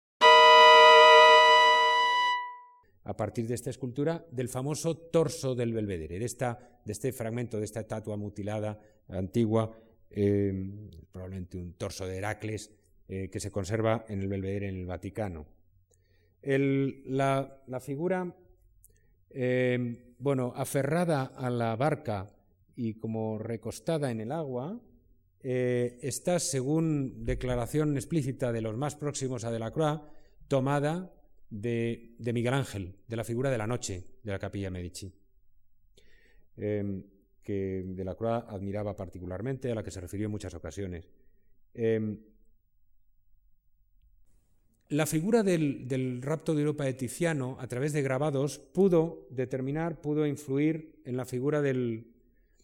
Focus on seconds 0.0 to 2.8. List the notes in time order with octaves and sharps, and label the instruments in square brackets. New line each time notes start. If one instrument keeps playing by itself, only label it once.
[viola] A#4 D#5 [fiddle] B5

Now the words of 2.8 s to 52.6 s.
a partir de esta escultura del famoso torso del Belvedere, de, esta, de este fragmento, de esta estatua mutilada antigua, eh, probablemente un torso de Heracles, eh, que se conserva en el Belvedere en el Vaticano. la, figura, eh, bueno, aferrada a la barca y como recostada en el agua, está, según declaración explícita de los más próximos a Delacroix, tomada de, Miguel Ángel, de la figura de la noche de la capilla Medici, em, que de la Croix admiraba particularmente, a la que se refirió en muchas ocasiones. Em, la figura del, rapto de Europa de Tiziano, a través de grabados, pudo determinar, pudo influir en la figura del,